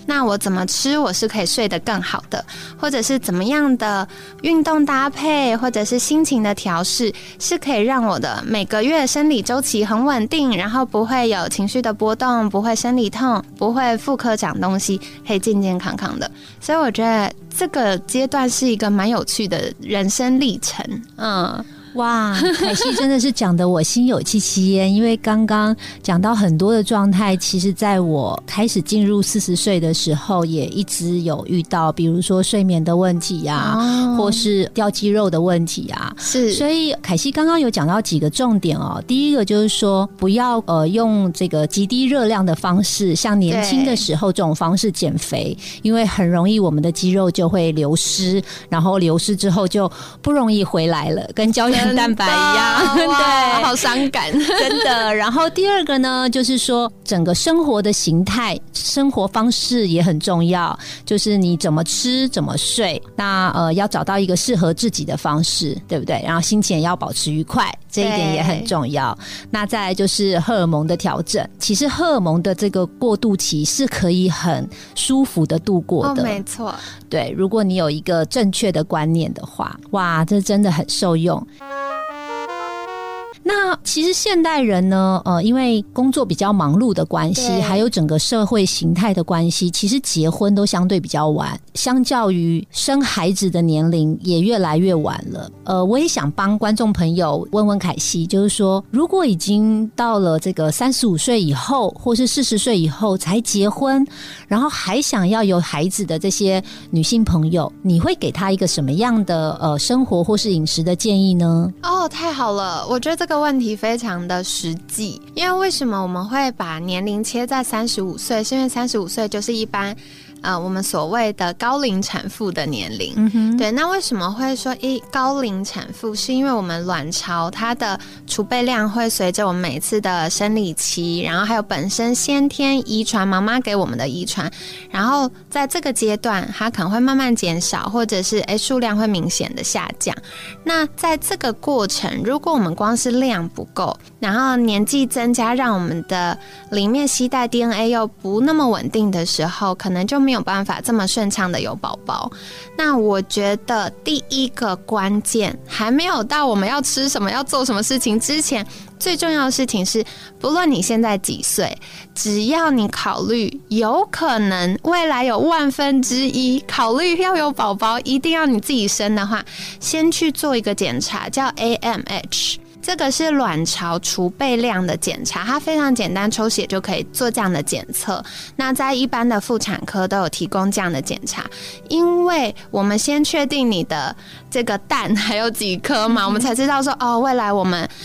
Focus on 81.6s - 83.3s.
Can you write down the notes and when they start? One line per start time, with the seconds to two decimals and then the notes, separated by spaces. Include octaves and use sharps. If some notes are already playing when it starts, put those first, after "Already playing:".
Already playing: C#4
81.70 C#5
81.90 D#5
82.09 D4
82.29 A#4
82.48 F4 B4
82.59 A4
82.67 A#4
82.86 F#4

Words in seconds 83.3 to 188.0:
那其实现代人呢，呃，因为工作比较忙碌的关系，还有整个社会形态的关系，其实结婚都相对比较晚。相较于生孩子的年龄也越来越晚了。呃，我也想帮观众朋友问问凯西，就是说，如果已经到了这个三十五岁以后，或是四十岁以后才结婚，然后还想要有孩子的这些女性朋友，你会给她一个什么样的呃生活或是饮食的建议呢？哦，太好了，我觉得这个问题非常的实际。因为为什么我们会把年龄切在三十五岁？是因为三十五岁就是一般。呃，我们所谓的高龄产妇的年龄，对，那为什么会说一高龄产妇？是因为我们卵巢它的储备量会随着我们每次的生理期，然后还有本身先天遗传妈妈给我们的遗传，然后在这个阶段它可能会慢慢减少，或者是诶数量会明显的下降。那在这个过程，如果我们光是量不够，然后年纪增加，让我们的 里面携带 DNA 又不那么稳定的时候，可能就没有。有办法这么顺畅的有宝宝，那我觉得第一个关键还没有到我们要吃什么、要做什么事情之前，最重要的事情是，不论你现在几岁，只要你考虑有可能未来有万分之一考虑要有宝宝，一定要你自己生的话，先去做一个检查，叫 AMH。这个是卵巢储备量的检查，它非常简单，抽血就可以做这样的检测。那在一般的妇产科都有提供这样的检查，因为我们先确定你的这个蛋还有几颗嘛，我们才知道说哦，未来我们